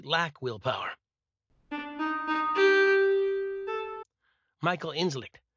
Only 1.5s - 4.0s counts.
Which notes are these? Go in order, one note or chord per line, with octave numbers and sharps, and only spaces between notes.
D4
D#4
D#4
G4
A4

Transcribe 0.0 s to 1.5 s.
lack willpower?